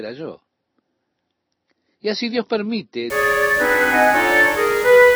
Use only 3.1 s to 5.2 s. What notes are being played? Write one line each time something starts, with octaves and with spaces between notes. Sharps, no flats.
G#4 C#5 D5
C4 D4 D#4 F#4 G#4 B4
D#5 F#5 G#5
D4 D#4 F4 A4 C#5 D5
G#4 A#4
B4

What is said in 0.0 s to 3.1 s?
era yo. Y así Dios permite